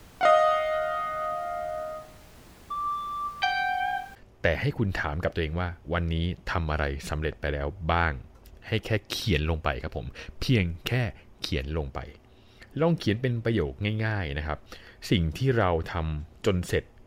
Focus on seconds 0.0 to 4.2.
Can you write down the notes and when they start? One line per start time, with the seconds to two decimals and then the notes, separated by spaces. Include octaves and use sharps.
0.21 D#5 F5 F#5
2.70 D6
3.43 F#5 G5